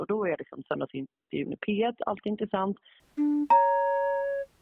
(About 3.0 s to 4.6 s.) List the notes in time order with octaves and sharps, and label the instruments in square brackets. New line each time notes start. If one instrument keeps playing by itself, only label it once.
[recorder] D4
[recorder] C#5 [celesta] A#5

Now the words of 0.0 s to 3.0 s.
Och då är liksom söndagsintervjun i P1 alltid intressant.